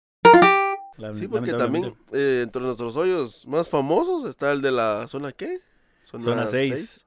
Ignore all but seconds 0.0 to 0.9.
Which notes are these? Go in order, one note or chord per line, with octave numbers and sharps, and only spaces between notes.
A#4
F4
G4